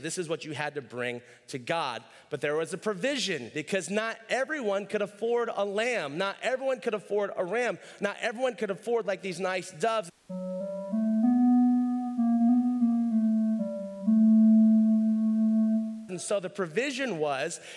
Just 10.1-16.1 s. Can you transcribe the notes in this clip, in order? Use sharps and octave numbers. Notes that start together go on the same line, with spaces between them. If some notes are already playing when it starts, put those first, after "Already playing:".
F#3
G3
A3
B3
A#3
A#3
B3
A#3
A3
G3
A3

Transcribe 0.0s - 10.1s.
This is what you had to bring to God. But there was a provision because not everyone could afford a lamb. Not everyone could afford a ram. Not everyone could afford like these nice doves.